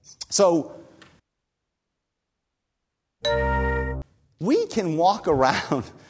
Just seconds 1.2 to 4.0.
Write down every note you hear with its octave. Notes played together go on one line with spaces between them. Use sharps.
C2 A#4 D5